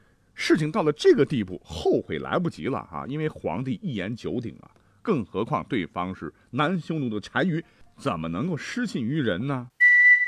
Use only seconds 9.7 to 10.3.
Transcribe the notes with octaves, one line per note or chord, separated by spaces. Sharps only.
B6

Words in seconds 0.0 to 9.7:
事情到了这个地步，后悔来不及了啊！因为皇帝一言九鼎啊，更何况对方是南匈奴的单于，怎么能够失信于人呢？